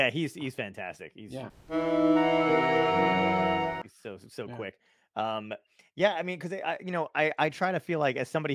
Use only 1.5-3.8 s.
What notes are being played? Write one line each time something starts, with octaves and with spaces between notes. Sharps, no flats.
E3 D#4
F#5 A#5
C3 A#4
F#2